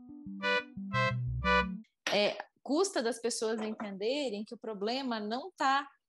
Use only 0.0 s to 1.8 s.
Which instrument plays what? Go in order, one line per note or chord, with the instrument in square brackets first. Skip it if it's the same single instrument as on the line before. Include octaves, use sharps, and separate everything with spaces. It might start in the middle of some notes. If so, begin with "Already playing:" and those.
Already playing: [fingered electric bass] B3
D4
G3
[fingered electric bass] D4 [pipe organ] B4 D5
[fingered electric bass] B3
G3
[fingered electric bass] B2 [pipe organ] C5 E5
[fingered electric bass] B2
C2
[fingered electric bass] F#3 [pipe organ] B4 D5
[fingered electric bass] A3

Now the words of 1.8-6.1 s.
é, custa das pessoas entenderem que o problema não está